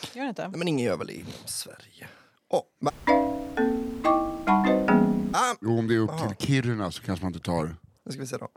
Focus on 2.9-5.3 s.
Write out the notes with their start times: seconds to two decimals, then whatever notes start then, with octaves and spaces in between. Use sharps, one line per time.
3.07 C#4 D#4 B4 D5 E5 F5
3.57 A#3 C4 A4
4.04 D#4 E4 D#5 G5 C#6 D6
4.47 G3 D#4 F#5 A5 B5 C#6
4.64 C4 D#4 F#4 B4 C5 D#5
4.88 E3 G3 A#3 B3 C#4 G#4